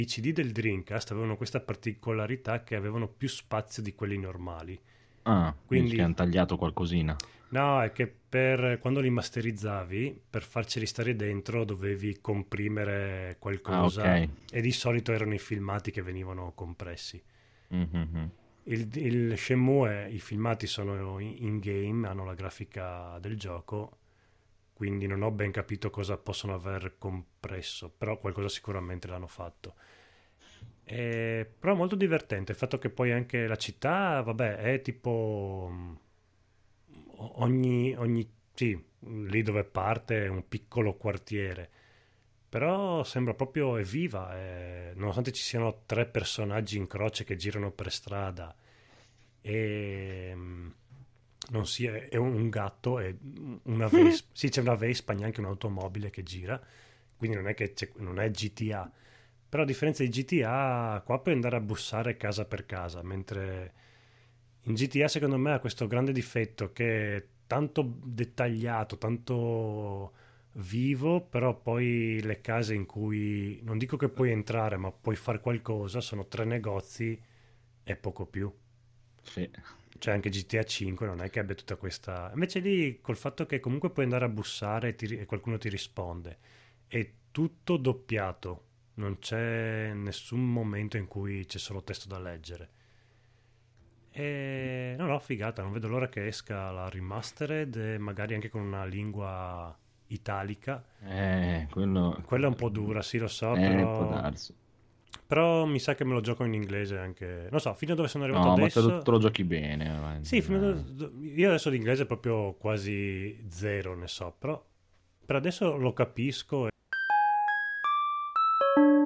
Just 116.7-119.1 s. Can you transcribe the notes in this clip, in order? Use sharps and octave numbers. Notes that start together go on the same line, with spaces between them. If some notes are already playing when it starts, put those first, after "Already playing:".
G6
G#5
G#6
D6
E6
C#5
D4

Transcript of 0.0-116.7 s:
CD del Dreamcast avevano questa particolarità che avevano più spazio di quelli normali Ah, quindi hanno tagliato qualcosina. No, è che per quando li masterizzavi, per farceli stare dentro, dovevi comprimere qualcosa. Ah, ok. E di solito erano i filmati che venivano compressi. Mhm. Il, il Shenmue, i filmati sono in game, hanno la grafica del gioco, quindi non ho ben capito cosa possono aver compresso, però qualcosa sicuramente l'hanno fatto. Eh, però molto divertente il fatto che poi anche la città, vabbè, è tipo mm, ogni, ogni sì, lì dove parte è un piccolo quartiere, però sembra proprio è viva, è- nonostante ci siano tre personaggi in croce che girano per strada e mm, non sia, è un, un gatto e una Vespa, sì c'è una Vespa, neanche un'automobile che gira, quindi non è che non è GTA, però a differenza di GTA qua puoi andare a bussare casa per casa, mentre in GTA secondo me ha questo grande difetto che è tanto dettagliato, tanto vivo, però poi le case in cui non dico che puoi entrare, ma puoi fare qualcosa, sono tre negozi e poco più. Sì. Cioè anche GTA 5 non è che abbia tutta questa... Invece lì col fatto che comunque puoi andare a bussare e, ti- e qualcuno ti risponde, è tutto doppiato, non c'è nessun momento in cui c'è solo testo da leggere. E no, no, figata, non vedo l'ora che esca la remastered e magari anche con una lingua italica. Eh, quello... Quella è un po' dura, sì, lo so, Eh, però... però mi sa che me lo gioco in inglese anche. Non so, fino a dove sono arrivato No, ma te adesso. lo, te lo giochi bene. Sì, fino a io adesso l'inglese proprio quasi zero ne so, però per adesso lo capisco